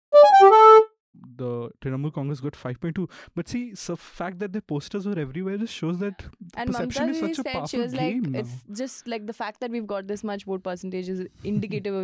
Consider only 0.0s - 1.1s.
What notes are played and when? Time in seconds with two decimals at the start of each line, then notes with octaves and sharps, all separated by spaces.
0.14 D5
0.24 G#5
0.33 G5
0.42 G4
0.51 A4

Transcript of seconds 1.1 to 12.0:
the Trinamool Congress got 5.2. But see, the fact that their posters were everywhere just shows that And perception Mamta is such a said she powerful was like, game now. it's just like the fact that we've got this much vote percentage is indicative of